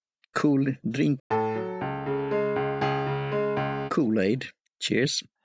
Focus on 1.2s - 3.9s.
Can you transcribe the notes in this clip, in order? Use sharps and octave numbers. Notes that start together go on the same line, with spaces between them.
A2 A4
F#3
C#2
C#3
G#3
C#2
C#2 G#4
C#3
G#3
C#2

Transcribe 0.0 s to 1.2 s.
cool, drink